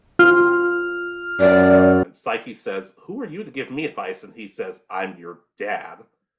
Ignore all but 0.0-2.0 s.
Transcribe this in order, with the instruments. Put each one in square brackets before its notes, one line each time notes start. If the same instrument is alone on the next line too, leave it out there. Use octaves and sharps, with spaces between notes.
[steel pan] F4 [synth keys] F6
[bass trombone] F#2 [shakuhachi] D5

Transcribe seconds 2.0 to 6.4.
And Saiki says, Who are you to give me advice? And he says, I'm your dad.